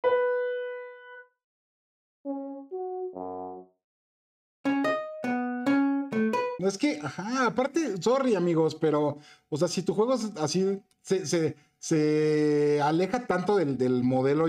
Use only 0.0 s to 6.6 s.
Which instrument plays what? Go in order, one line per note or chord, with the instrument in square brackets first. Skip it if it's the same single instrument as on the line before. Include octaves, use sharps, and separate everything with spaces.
[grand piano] B4
[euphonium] C#4
F#4
F#2
[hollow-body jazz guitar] C#4
D#5
B3
C#4
A3
B4